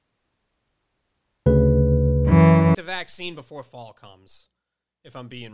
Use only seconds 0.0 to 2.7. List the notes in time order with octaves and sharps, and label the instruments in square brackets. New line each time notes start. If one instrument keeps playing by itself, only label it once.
[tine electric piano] D2 C#3 B4
[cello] F#2 E3